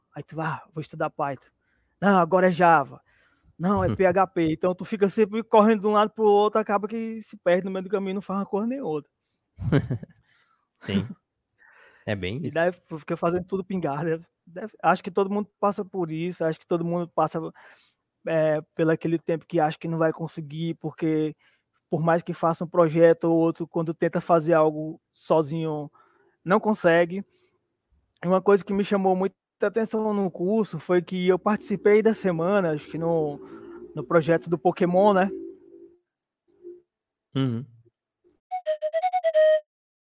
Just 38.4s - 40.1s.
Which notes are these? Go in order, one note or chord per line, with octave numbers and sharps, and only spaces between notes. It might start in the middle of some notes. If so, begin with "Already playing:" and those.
F#5
D#5
D#5
E5
F#5
F#5
E5
D#5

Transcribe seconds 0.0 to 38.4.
Aí tu vai, ah, vou estudar Python. Não, agora é Java. Não, é PHP. Então tu fica sempre correndo de um lado pro outro, acaba que se perde no meio do caminho, não faz uma cor nem outra. Sim. É bem isso. E daí fica fazendo tudo pingar. Deve, deve, acho que todo mundo passa por isso, acho que todo mundo passa é, pelo aquele tempo que acha que não vai conseguir, porque por mais que faça um projeto ou outro, quando tenta fazer algo sozinho, não consegue. Uma coisa que me chamou muita atenção no curso foi que eu participei da semana, acho que no, no projeto do Pokémon, né? Uhum.